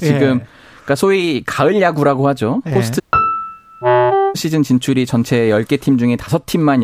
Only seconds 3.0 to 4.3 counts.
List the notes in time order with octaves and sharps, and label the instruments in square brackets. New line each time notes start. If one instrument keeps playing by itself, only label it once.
[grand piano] E6
[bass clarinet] B2
G4